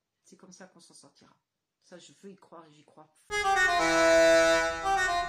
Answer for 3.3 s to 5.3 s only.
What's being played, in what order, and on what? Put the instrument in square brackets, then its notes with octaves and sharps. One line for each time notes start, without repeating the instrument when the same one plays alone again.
[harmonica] G#4
G4
F#4
F4
E3 E4
G4
F#4
F4